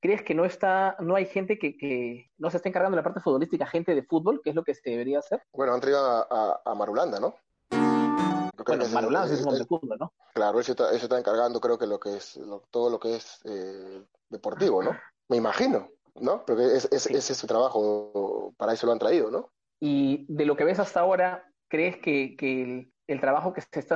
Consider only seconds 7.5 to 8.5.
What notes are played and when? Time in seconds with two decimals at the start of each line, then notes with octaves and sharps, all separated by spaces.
7.72 C#3 A#3 D4 F#4
8.17 E3 F#3
8.31 F#5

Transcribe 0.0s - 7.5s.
¿Crees que no está, no hay gente que, que no se está encargando de la parte futbolística, gente de fútbol, que es lo que se debería hacer? Bueno, han traído a, a, Marulanda, ¿no?